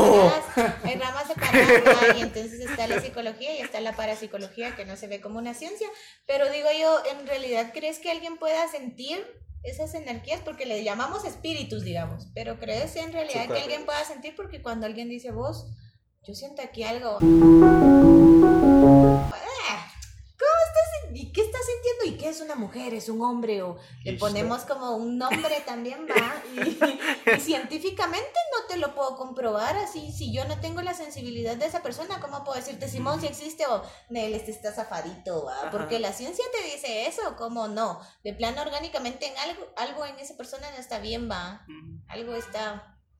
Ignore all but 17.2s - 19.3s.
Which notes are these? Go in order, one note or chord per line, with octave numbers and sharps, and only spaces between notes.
E3
E3
F#4
C#4
E3
E3
F#4
C#4
C#3
G#4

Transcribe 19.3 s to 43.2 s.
¡ah! ¿Cómo estás? ¿Y qué estás sintiendo? ¿Y qué es una mujer? ¿Es un hombre? O le ponemos como un nombre también, va. Y, y científicamente no te lo puedo comprobar así. Si yo no tengo la sensibilidad de esa persona, ¿cómo puedo decirte, Simón, si existe o Nel, este está zafadito, va? Porque la ciencia te dice eso, ¿cómo no? De plano, orgánicamente, en algo, algo en esa persona no está bien, va. Algo está